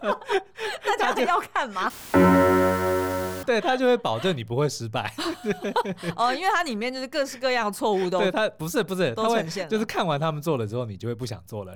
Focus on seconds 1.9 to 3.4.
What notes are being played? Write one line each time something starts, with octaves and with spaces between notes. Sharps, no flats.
F#2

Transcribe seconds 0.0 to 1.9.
大家要看嘛？